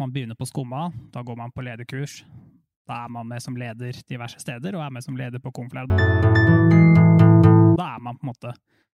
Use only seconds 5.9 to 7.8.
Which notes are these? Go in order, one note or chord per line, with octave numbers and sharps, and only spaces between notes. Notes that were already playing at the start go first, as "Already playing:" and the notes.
Already playing: F#2 A3
A2 A6
A2
A6
E3
G#3 C7
A2
A2
A2